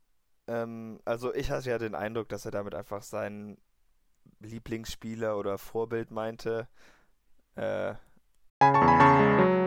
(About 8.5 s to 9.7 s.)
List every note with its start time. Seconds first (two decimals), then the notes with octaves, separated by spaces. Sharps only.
8.61 C#3 G#5 B5
8.74 A5 C#6
8.81 E2
8.88 G#5 B5
9.00 C#3 A5 C#6
9.19 G#3
9.38 F#3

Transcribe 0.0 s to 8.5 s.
Ähm, also ich hatte ja den Eindruck, dass er damit einfach seinen Lieblingsspieler oder Vorbild meinte. Äh,